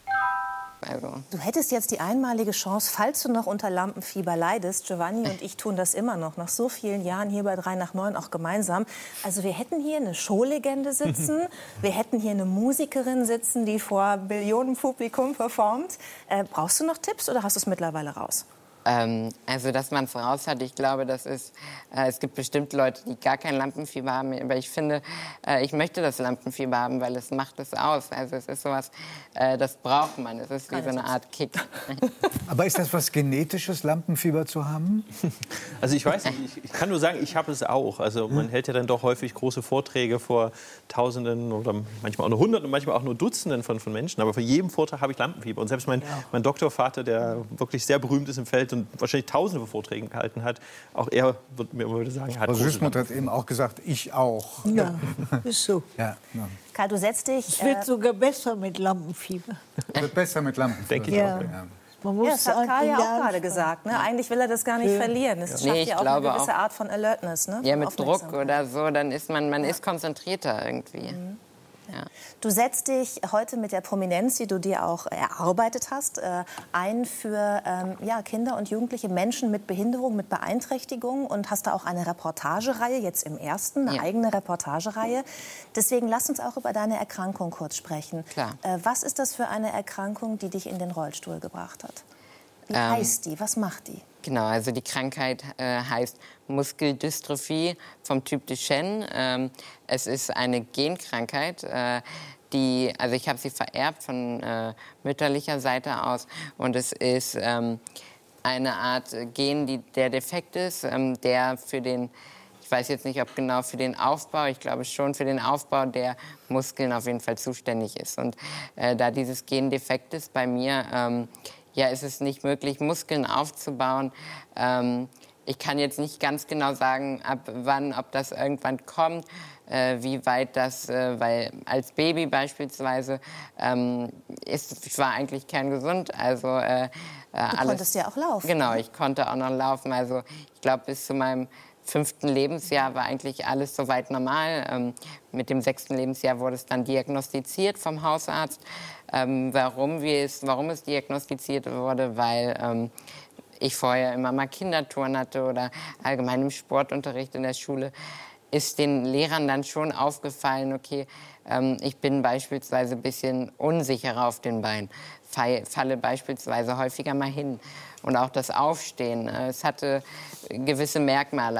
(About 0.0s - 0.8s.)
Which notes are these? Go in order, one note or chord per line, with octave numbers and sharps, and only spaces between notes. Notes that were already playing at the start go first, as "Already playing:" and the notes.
G5 B5 D#6 E6 G6